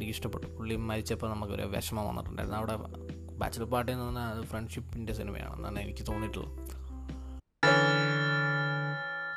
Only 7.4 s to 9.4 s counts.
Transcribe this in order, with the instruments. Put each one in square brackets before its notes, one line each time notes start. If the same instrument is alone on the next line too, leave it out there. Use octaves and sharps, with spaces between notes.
[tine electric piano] D3 [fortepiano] E3 C#4 [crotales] F6 A6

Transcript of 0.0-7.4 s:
എനിക്ക് ഇഷ്ടപ്പെട്ടു. പുള്ളി മരിച്ചപ്പോൾ നമുക്കൊരു വിഷമം വന്നിട്ടുണ്ടായിരുന്നു. അവിടെ ബാച്ചിലർ പാർട്ടി എന്ന് പറഞ്ഞാൽ അത് ഫ്രണ്ട്ഷിപ്പിന്റെ സിനിമയാണെന്നാണ് എനിക്ക് തോന്നിയിട്ടുള്ളത്.